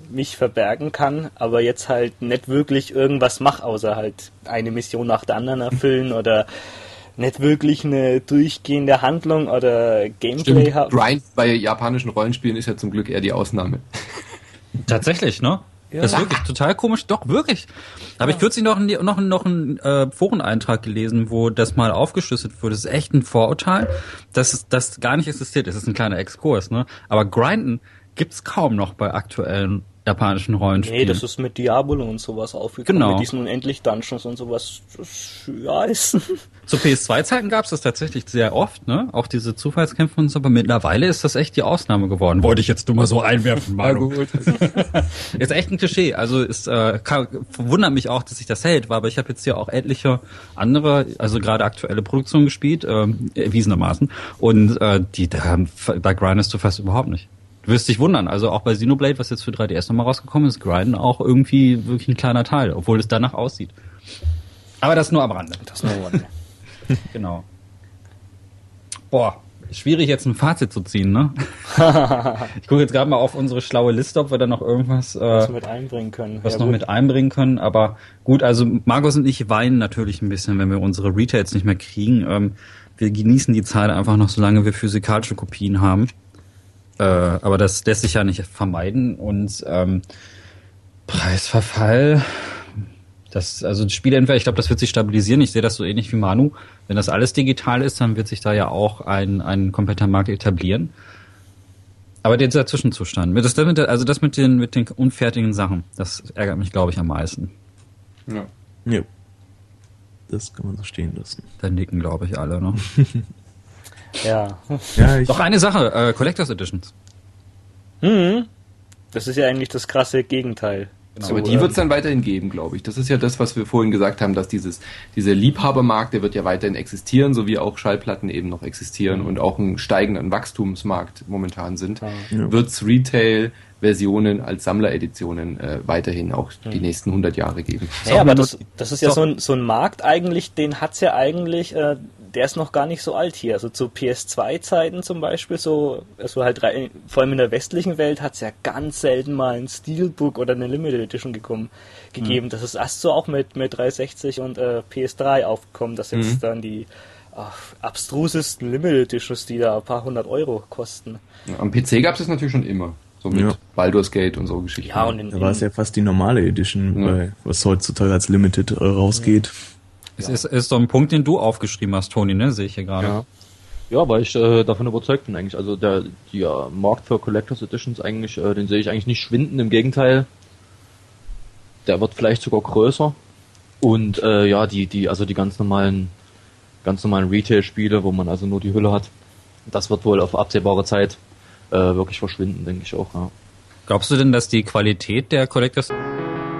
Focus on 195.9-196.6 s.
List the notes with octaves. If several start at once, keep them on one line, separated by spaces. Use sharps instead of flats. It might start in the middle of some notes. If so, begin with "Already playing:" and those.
Already playing: C#2 B2 G#4
C#3
E3
E3